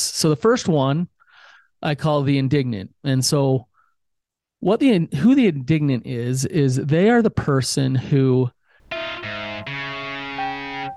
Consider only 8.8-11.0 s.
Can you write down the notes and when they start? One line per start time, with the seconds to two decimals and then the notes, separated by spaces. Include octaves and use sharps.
8.92 D#4 F4 E5
9.23 G#2
9.67 C#3
10.38 G5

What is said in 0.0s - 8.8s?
So the first one I call the indignant, and so what the who the indignant is is they are the person who